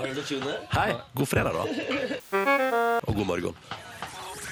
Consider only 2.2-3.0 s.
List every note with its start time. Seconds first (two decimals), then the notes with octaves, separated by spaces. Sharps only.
2.33 G3
2.46 C#4
2.58 C4
2.72 A#3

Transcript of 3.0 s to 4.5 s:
Og god morgen.